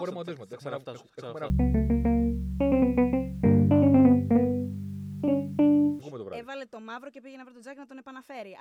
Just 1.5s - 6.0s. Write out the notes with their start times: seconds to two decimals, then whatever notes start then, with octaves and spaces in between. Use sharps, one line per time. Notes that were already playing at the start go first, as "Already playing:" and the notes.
Already playing: C#2 C#3 F#3
1.59 B3
1.74 A3
1.90 A#3
2.05 A#3
2.60 C#4
2.72 C4
2.82 B3
2.98 B3
3.13 C4
3.43 G2 D3 G3 A#3
3.71 D4
3.82 C#4
3.94 C4
4.05 B3
4.31 A#3
4.35 B3
5.24 D4
5.28 C#4
5.59 D4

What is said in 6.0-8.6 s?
βγούμε το βράδυ. Έβαλε το μαύρο και πήγε να βρει τον Τζάκ να τον επαναφέρει.